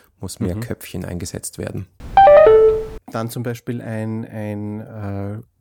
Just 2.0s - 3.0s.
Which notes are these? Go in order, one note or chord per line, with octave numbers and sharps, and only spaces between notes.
G5
D5
D#5
A4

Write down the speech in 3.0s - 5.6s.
Dann zum Beispiel ein, ein äh,